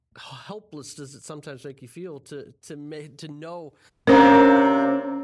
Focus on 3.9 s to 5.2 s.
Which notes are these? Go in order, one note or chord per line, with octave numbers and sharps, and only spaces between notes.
C3 A#3 C#4 D4 A#4 C5